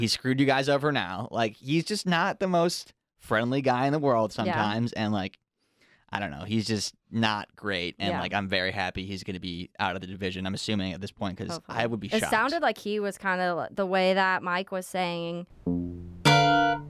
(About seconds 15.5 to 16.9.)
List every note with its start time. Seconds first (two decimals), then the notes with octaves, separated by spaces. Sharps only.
15.66 F2
16.25 D3 A#4 B4 F5